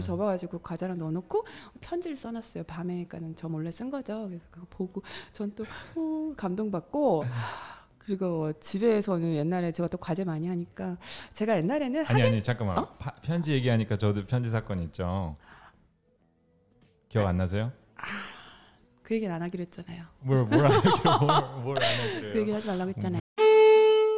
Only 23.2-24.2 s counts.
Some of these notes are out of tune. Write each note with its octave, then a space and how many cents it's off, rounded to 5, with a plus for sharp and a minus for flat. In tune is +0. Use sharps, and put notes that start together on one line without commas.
A4 -20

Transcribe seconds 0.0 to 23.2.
접어가지고 과자랑 넣어놓고 편지를 써놨어요. 밤에 그러니까는 저 몰래 쓴 거죠. 그래서 그거 보고 전또 어, 감동받고 그리고 집에서는 옛날에 제가 또 과제 많이 하니까 제가 옛날에는 아니 아니 잠깐만 어? 파- 편지 얘기하니까 저도 편지 사건 있죠. 기억 안 나세요? 그 얘기를 안 하기로 했잖아요. 뭘 뭘 안 하기로 뭘안 하기로 그 얘기를 하지 말라고 했잖아요.